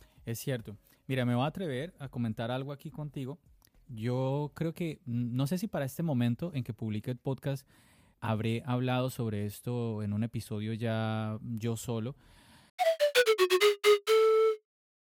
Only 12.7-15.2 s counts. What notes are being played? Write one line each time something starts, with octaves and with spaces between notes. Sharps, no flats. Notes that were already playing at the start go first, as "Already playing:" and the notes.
F#5
E5
D5
B4
A4
F#4
F#4
G#4
G#4
A4